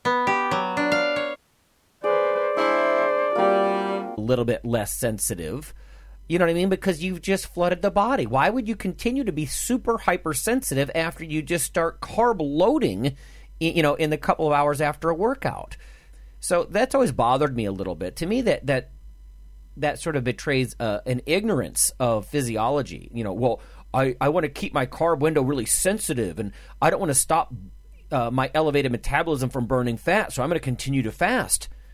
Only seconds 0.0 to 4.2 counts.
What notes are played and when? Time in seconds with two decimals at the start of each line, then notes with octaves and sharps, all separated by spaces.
0.05 B3
0.27 G4
0.51 F#3
0.77 D4
0.92 F5
1.16 C#5
2.04 G#4 B4 C5 D5
2.57 G#3 D4 E4 C5 E6
3.35 G3 A#3 C4 F4 F#4